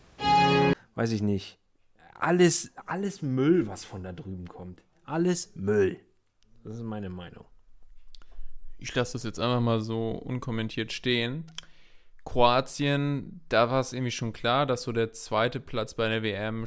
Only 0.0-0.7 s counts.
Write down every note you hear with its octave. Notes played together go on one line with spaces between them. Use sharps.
E2 C#3 F3 G#4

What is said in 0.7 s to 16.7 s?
weiß ich nicht. Alles, alles Müll, was von da drüben kommt. Alles Müll. Das ist meine Meinung. Ich lasse das jetzt einfach mal so unkommentiert stehen. Kroatien, da war es irgendwie schon klar, dass so der zweite Platz bei der WM